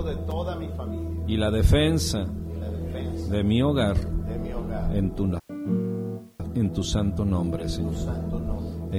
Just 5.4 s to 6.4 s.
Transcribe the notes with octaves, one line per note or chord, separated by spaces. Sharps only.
D4
A2 F#3 A#3